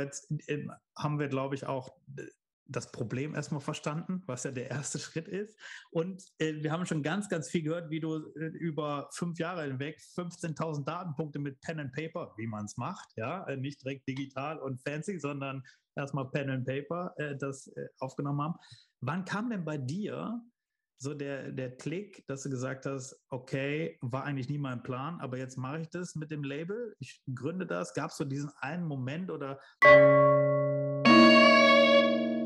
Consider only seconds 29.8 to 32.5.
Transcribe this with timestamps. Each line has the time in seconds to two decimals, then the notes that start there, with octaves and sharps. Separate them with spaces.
29.82 C#3 D5 C#6 B6
31.05 A#3 D#4 E4 C#5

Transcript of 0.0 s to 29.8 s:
jetzt haben wir, glaube ich, auch das Problem erstmal verstanden, was ja der erste Schritt ist. Und äh, wir haben schon ganz, ganz viel gehört, wie du äh, über fünf Jahre hinweg 15.000 Datenpunkte mit Pen and Paper, wie man es macht, ja, äh, nicht direkt digital und fancy, sondern erstmal Pen and Paper äh, das äh, aufgenommen haben. Wann kam denn bei dir so der, der Klick, dass du gesagt hast, okay, war eigentlich nie mein Plan, aber jetzt mache ich das mit dem Label, ich gründe das. Gab es so diesen einen Moment oder